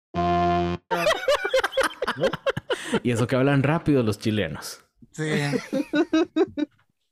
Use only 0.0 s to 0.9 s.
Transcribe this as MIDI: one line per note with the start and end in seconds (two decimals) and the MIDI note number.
0.15 0.75 41
0.15 0.65 65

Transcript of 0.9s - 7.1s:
Y eso que hablan rápido los chilenos. Sí.